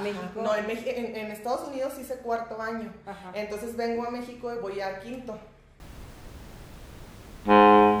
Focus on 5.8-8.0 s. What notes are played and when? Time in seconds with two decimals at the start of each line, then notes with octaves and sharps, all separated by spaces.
7.48 G#2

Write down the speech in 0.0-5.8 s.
en México? No, en, en, en, Estados Unidos hice cuarto año. Ajá. Entonces vengo a México y voy a quinto.